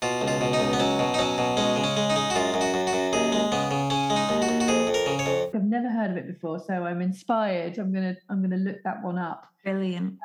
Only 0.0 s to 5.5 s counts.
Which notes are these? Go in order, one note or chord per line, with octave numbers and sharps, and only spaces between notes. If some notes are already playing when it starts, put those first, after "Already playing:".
B2 F4
C#2
F4
B2
D#4
C#2
B3
F#3 C#4
B2
D#4
F#3 C#4
B2
G#3 C#4
C#3
C#4
G#3
D#4
G#3
F#4
F#2 F4
F#2
F#4
F#2
F#4
F#2
D#2 G#4
G#3
C#3 B3
C#3
C#3 C#4
G#3
D#4
D#2
F#4
D#2
F#4
F2 G#4
F2
A#4
C#3
C#5
F2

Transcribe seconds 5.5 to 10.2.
I've never heard of it before, so I'm inspired. I'm gonna, I'm gonna look that one up. Brilliant.